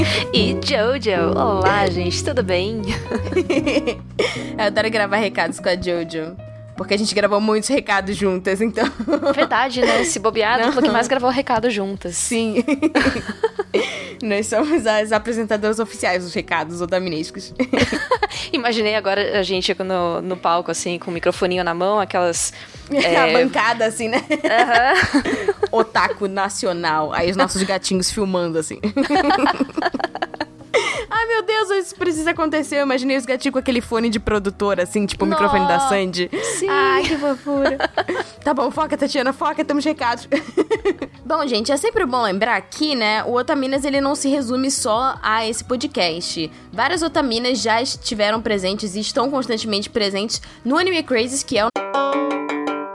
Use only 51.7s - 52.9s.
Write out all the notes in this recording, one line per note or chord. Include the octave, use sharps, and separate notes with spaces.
G3
C#4
D3
G3
D3
G3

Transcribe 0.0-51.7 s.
E Jojo, olá gente, tudo bem? Eu adoro gravar recados com a Jojo, porque a gente gravou muitos recados juntas, então. Verdade, né? Se bobear, a dupla que mais gravou recado juntas. Sim. Nós somos as apresentadoras oficiais dos recados otaminescos. Imaginei agora a gente no, no palco, assim, com o microfoninho na mão, aquelas. A é, bancada, assim, né? Otaku nacional. Aí os nossos gatinhos filmando, assim. Ai, meu Deus, isso precisa acontecer. Eu imaginei os gatinhos com aquele fone de produtor, assim, tipo o microfone da Sandy. Sim. Ai, que fofura. tá bom, foca, Tatiana, foca, temos recados. bom, gente, é sempre bom lembrar que, né, o Otaminas, ele não se resume só a esse podcast. Várias Otaminas já estiveram presentes e estão constantemente presentes no Anime Crazes, que é o